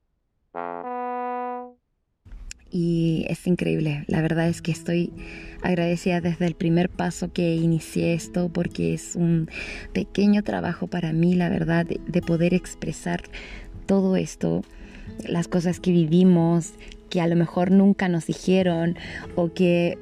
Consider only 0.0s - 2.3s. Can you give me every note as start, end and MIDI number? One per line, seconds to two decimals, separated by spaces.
0.55 0.81 41
0.84 1.70 59